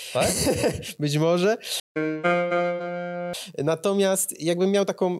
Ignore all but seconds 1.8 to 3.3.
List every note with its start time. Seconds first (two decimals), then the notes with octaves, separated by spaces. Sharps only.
1.96 D#3
2.24 F3
2.51 F3
2.80 F3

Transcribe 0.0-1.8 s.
tak? być może.